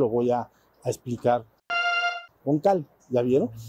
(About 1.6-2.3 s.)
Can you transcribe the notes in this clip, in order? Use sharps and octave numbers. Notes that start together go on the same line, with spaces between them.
F5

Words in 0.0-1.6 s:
lo voy a, explicar